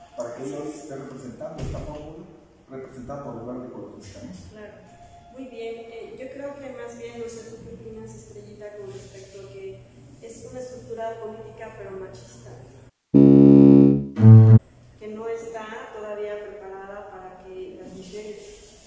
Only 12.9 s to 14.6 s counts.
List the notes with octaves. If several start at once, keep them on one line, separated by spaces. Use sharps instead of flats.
C#2
A2